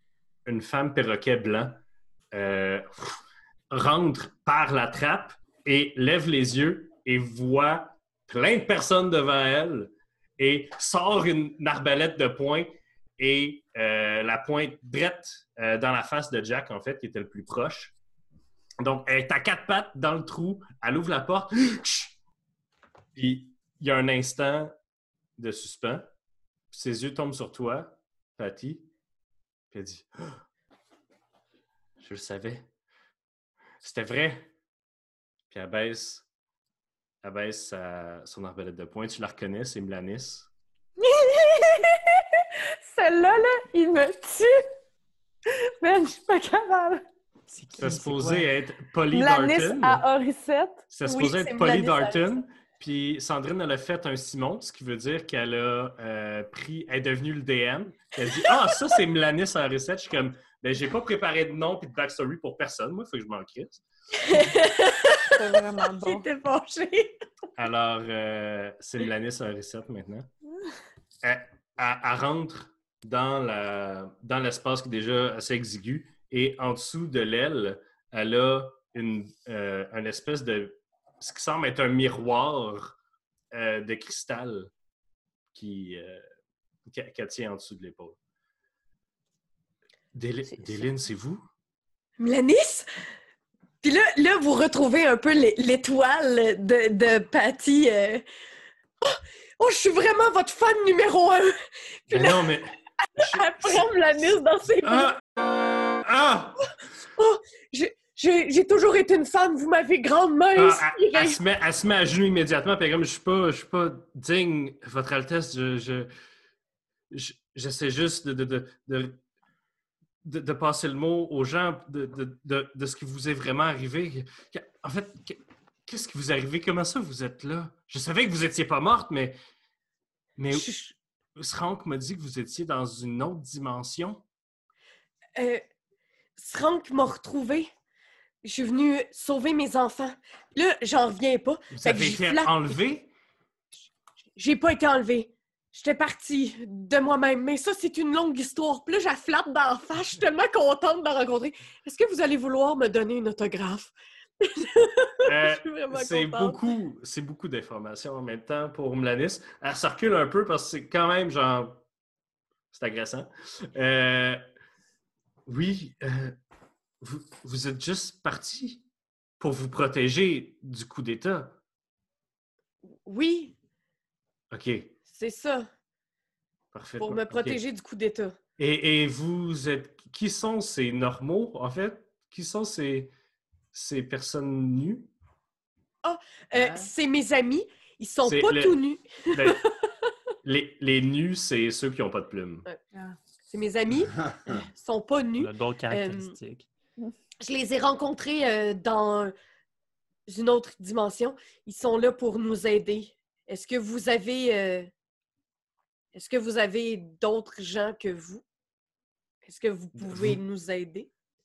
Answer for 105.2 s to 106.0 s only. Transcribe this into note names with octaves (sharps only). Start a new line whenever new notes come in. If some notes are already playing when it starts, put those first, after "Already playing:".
A#3 D4 F4 C5 F#5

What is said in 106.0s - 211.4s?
Ah! Ah! J'ai j'ai toujours été une femme, vous m'avez grandement Ah, inspirée. elle, elle se met, elle se met à genoux immédiatement, puis comme je suis pas, je suis pas digne, Votre Altesse, je, je- je- j'essaie juste de, de, de, de, passer le mot aux gens de, de, de, de ce qui vous est vraiment arrivé. En fait, que- qu'est-ce qui vous est arrivé? Comment ça vous êtes là? Je savais que vous étiez pas morte, mais mais je- Srank m'a dit que vous étiez dans une autre dimension. euh, Srank m'a retrouvée. Je suis venue sauver mes enfants. Là, j'en reviens pas. Vous Fait avez été flatte- enlevé? J'ai pas été enlevée. J'étais partie de moi-même. Mais ça, c'est une longue histoire. Puis là, je la flatte d'en face. Je suis tellement contente de la rencontrer. Est-ce que vous allez vouloir me donner une autographe? Euh, C'est beaucoup, c'est beaucoup d'informations en même temps pour Mlanis. Elle se recule un peu parce que c'est quand même genre. C'est agressant. Euh, oui, euh, vous, vous êtes juste parti pour vous protéger du coup d'État. Oui, OK, c'est ça. parfait. Pour me protéger du coup d'État. Et, et vous êtes. Qui sont ces normaux, en fait? Qui sont ces, ces personnes nues? Euh, Ah. C'est mes amis. Ils sont C'est pas le- tout nus. Ben, les, les nus, c'est ceux qui n'ont pas de plumes. C'est mes amis. Ils sont pas nus. D'autres caractéristiques. Je les ai rencontrés euh, dans une autre dimension. Ils sont là pour nous aider. Est-ce que vous avez euh, est-ce que vous avez d'autres gens que vous? Est-ce que vous pouvez Vous- nous aider?